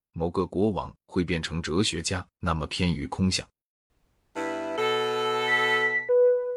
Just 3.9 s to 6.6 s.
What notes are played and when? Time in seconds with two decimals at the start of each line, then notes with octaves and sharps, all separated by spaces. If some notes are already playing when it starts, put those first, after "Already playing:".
4.36 G2 B3 E4
4.78 B2 A4
5.47 B6
6.09 B4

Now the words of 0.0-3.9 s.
某个国王会变成哲学家，那么偏于空想。